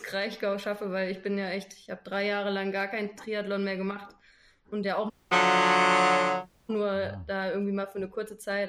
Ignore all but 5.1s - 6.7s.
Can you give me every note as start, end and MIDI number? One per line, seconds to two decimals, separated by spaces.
5.31 6.36 50
5.31 6.36 53
5.31 6.36 54